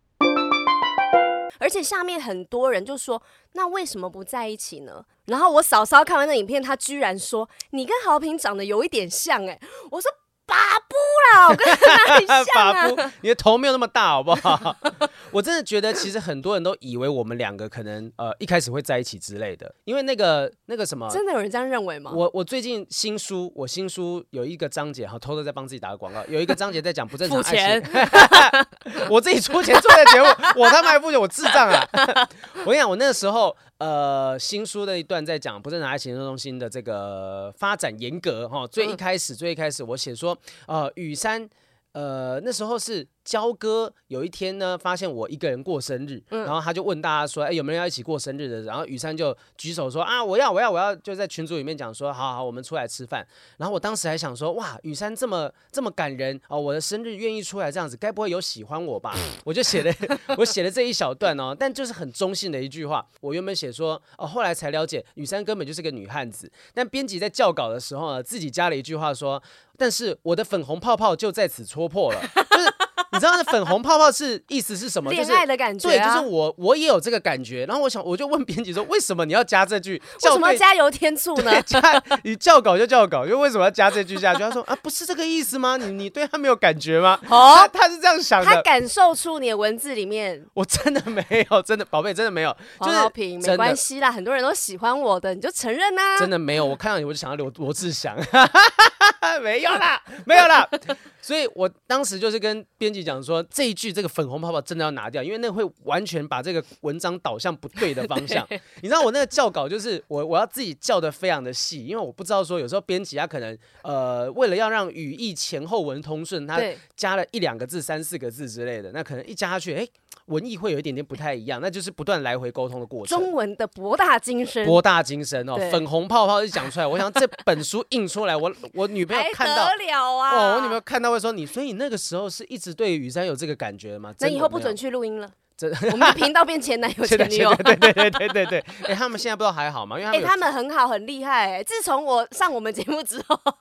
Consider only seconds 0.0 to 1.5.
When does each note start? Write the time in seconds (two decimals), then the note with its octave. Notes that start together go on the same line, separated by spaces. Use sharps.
0.21 D4 F4 C5 D6
0.36 E6
0.51 D6
0.67 C6
0.82 B5
0.98 G5
1.13 F4 B4 F5